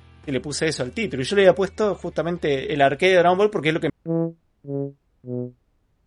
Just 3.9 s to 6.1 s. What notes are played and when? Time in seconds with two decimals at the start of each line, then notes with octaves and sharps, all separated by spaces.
4.07 E3
4.67 C#3
5.26 B2